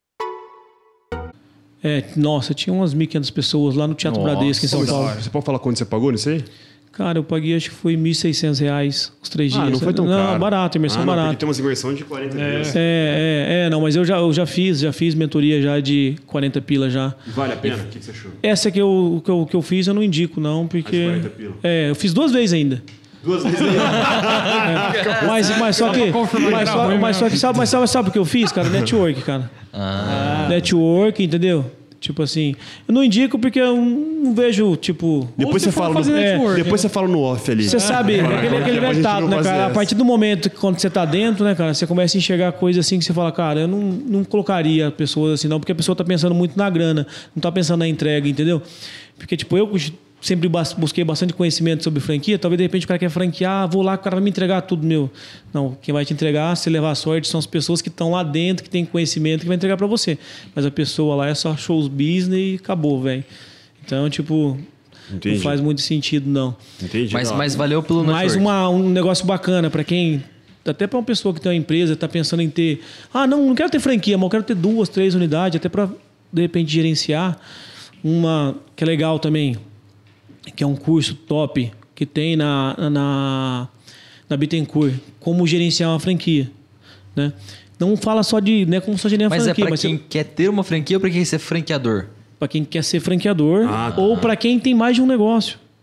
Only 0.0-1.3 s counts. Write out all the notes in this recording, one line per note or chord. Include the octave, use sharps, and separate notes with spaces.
F#4 A4 B5 C#6 A6 D#7
E2 B3 A#4 F#5